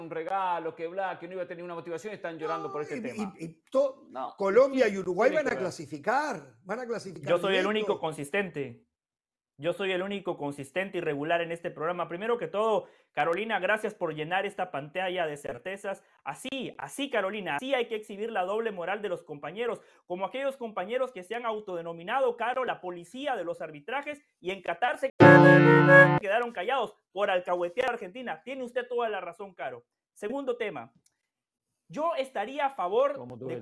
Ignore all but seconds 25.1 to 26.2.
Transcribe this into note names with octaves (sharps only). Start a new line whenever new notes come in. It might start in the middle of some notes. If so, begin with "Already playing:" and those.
D3 F3 C#5
C#5
A#4
C#5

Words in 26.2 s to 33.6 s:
quedaron callados por alcahuetear a Argentina. Tiene usted toda la razón, Caro. Segundo tema. Yo estaría a favor de.